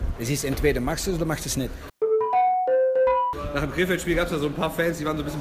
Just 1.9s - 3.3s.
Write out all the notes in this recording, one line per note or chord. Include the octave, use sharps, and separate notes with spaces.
A4
B5
F#5
F#5
C5
C5
B5